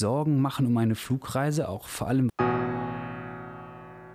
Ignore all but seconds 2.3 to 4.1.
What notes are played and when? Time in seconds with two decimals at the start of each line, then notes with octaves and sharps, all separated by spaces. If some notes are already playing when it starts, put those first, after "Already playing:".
2.39 A1 B2 F#4 G#5 D#6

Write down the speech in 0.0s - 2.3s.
Sorgen machen um meine Flugreise, auch vor allem